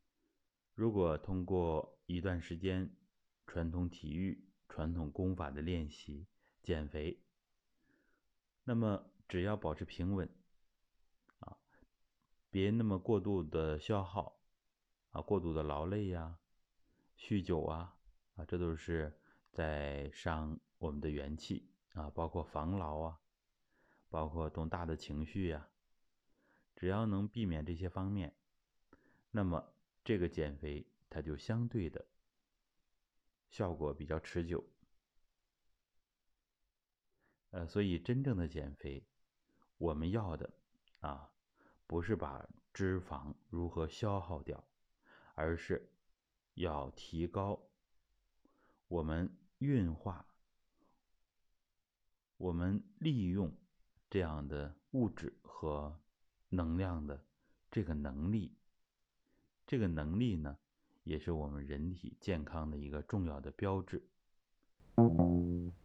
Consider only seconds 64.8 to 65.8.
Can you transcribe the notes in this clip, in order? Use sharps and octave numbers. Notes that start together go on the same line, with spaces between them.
A#2
E2
F2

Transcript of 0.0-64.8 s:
如果通过一段时间传统体育，传统功法的练习减肥，那么只要保持平稳，啊，别那么过度的消耗，啊，过度的劳累呀，酗酒啊，啊，这都是在伤我们的元气啊，包括防劳啊，包括动大的情绪呀，只要能避免这些方面，那么这个减肥它就相对的。效果比较持久，呃，所以真正的减肥，我们要的啊，不是把脂肪如何消耗掉，而是要提高我们运化、我们利用这样的物质和能量的这个能力。这个能力呢？也是我们人体健康的一个重要的标志。